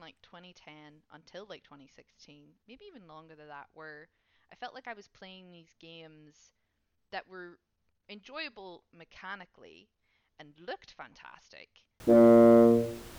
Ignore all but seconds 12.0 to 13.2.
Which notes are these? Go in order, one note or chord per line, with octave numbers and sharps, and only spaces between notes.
A#2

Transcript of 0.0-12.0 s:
like 2010 until like 2016, maybe even longer than that, where I felt like I was playing these games that were enjoyable mechanically, and looked fantastic,